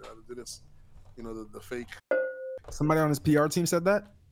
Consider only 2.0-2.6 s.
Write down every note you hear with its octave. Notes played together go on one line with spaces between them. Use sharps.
C5